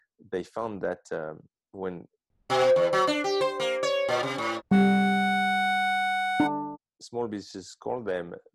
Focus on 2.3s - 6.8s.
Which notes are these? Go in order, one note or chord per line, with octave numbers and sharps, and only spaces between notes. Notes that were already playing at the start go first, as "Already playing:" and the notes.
B2
E2
F#3
D4
G4
C5
A#3
C#5
A#2
C3
A2
G3 F#5
D4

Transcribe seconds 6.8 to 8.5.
small businesses call them,